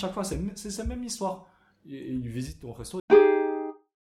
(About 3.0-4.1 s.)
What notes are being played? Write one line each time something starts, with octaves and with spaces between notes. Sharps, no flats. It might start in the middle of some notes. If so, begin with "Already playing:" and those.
D#4 G4 G#4